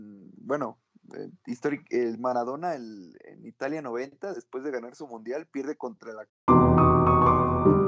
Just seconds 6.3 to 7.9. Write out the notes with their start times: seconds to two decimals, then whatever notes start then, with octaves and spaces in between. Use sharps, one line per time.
6.48 F1 E2 B2 C6 D6
6.78 C#6 D#6
7.07 C#6 D#6
7.22 C#6
7.26 C6 D6
7.65 D3 G3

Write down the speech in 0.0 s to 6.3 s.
bueno, eh, el Maradona en Italia 90, después de ganar su mundial, pierde contra